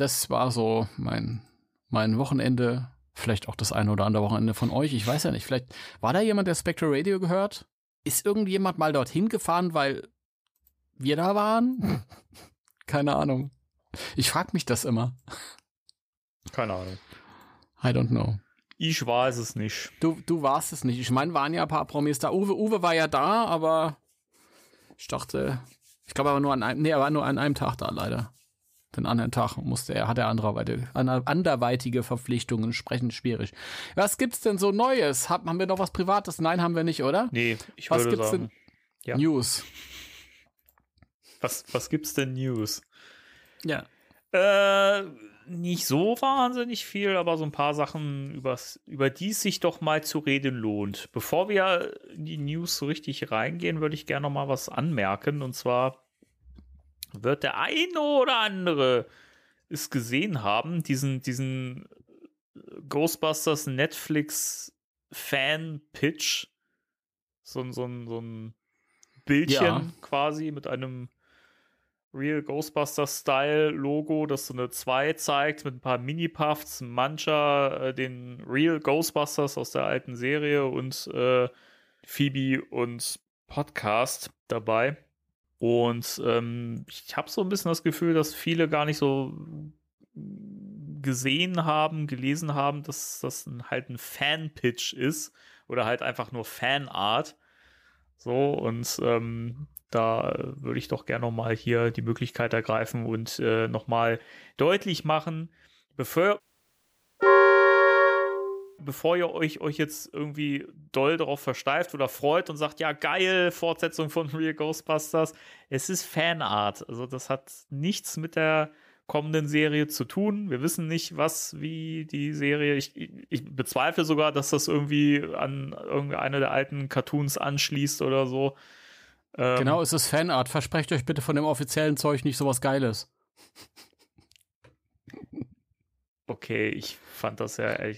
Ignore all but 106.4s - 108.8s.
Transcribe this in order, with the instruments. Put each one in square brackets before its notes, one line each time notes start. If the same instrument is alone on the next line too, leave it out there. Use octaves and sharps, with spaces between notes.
[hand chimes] G4 C6 [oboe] A#4 [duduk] C#5